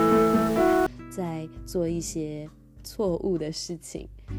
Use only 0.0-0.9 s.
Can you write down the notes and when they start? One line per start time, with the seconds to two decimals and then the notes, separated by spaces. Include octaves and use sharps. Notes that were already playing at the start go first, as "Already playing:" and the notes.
Already playing: E3 A3 A4
0.11 A3
0.34 A3
0.56 E4 F#4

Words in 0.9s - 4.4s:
在做一些错误的事情。